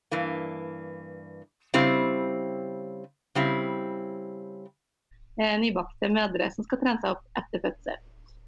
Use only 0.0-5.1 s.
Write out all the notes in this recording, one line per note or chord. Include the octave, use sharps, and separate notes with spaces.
G2 E3 A#3
C#3 G3 C4 E4
C#3 G3 C4 E4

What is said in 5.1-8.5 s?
eh, nybakte mødre som skal trene seg opp etter fødsel.